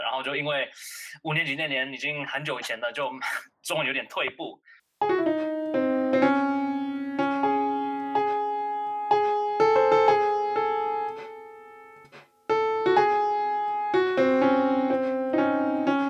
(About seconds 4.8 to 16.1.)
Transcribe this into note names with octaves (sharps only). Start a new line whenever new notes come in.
G#4
F#4
E4
D#4
C4
C4
C#4
C#4
G#4
G#4
G#4
A4
C5
A4
G#4
A4
A4
F#4
G#4
F#4
C4
C#4
C4
D#4
C#4
C#4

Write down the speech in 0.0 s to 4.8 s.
然后就因为五年级那年已经很久以前了，就中文有点退步，